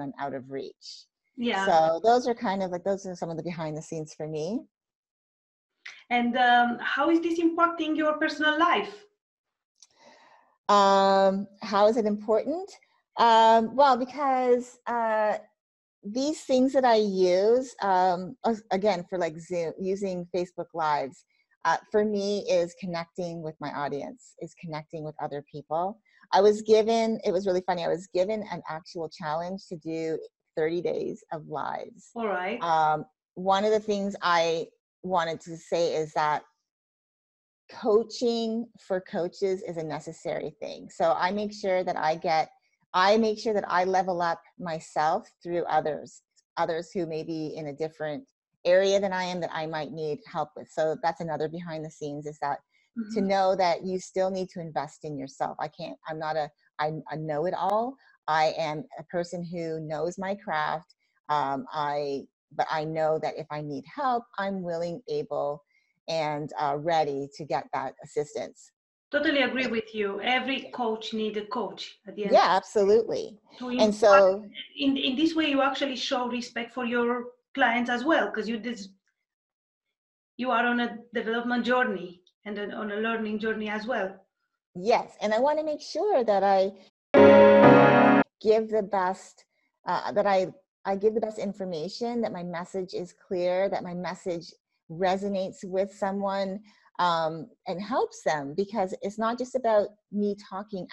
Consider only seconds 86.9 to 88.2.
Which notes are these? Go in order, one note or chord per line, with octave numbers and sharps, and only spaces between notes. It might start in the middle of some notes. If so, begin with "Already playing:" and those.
G#2 G#3 C#4
C#3 G#3 B3 D4